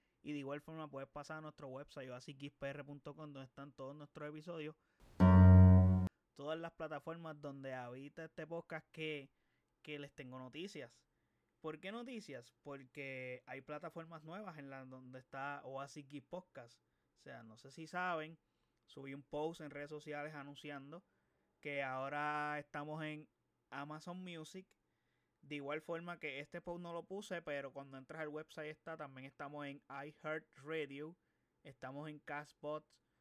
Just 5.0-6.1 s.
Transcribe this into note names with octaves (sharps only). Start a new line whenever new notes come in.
F#2